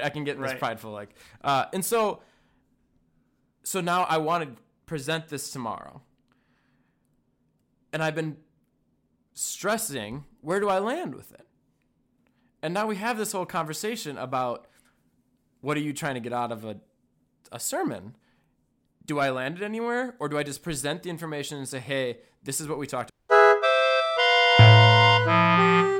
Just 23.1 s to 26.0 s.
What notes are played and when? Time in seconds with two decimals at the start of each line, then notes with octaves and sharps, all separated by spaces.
23.31 G#4 B4 E5
23.63 C5 E5 D6
24.17 B4 F5 A#5 C6
24.59 A2
25.26 F3 E4
25.58 G4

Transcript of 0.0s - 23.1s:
I can get this Right. prideful, like, uh, and so, so now I want to present this tomorrow. And I've been stressing, where do I land with it? And now we have this whole conversation about what are you trying to get out of a, a sermon? Do I land it anywhere? Or do I just present the information and say, hey, this is what we talked